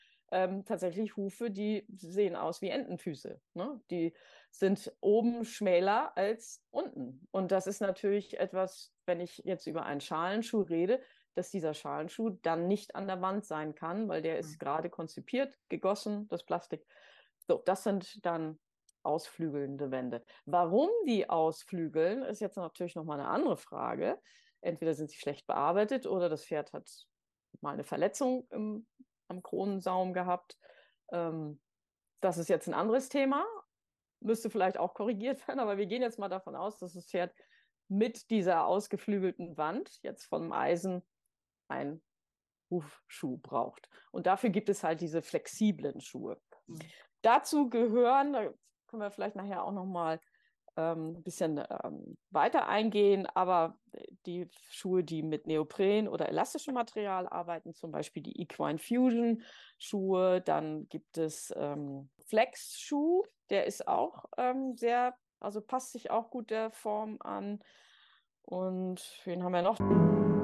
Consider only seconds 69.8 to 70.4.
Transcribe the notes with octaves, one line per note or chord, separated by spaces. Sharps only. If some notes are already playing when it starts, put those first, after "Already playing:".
Already playing: G1 G2
E3 G#3